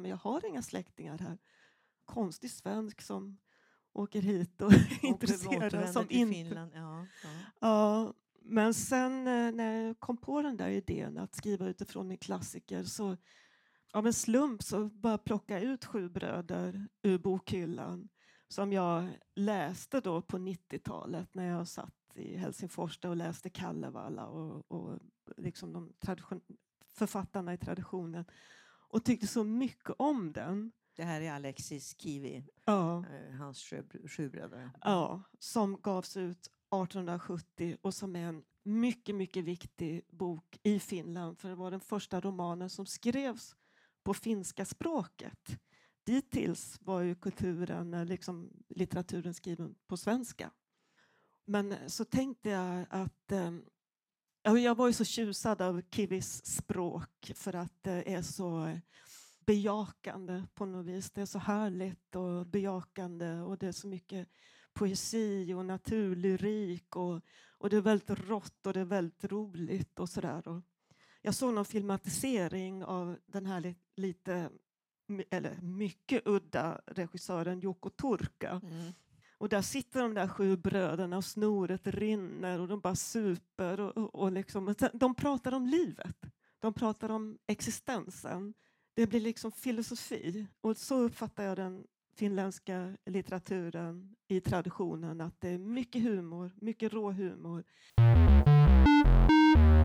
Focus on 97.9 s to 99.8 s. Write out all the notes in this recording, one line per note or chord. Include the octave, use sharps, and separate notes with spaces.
A#2
E2
C#2
D3
C2
D4
F1
D#4
D#2